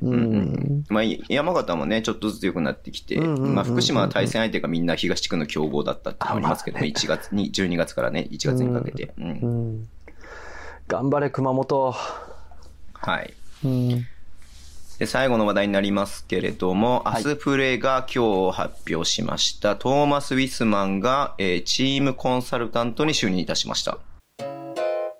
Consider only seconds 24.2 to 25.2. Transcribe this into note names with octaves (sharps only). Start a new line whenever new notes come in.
C#3 E4 C#5
F4 A4 B4 C5 D#5 G5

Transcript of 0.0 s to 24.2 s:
ううんんうん。まあ山形もね、ちょっとずつ良くなってきて、うんうんうんうんまあ福島は対戦相手がみんな東地区の強豪だったってありますけどね、1月に、12月からね、1月にかけて。うんうん。頑張れ熊本。はい。うん。で、最後の話題になりますけれども、はいアスプレが今日発表しました、トーマス・ウィスマンが、えーチームコンサルタントに就任いたしました。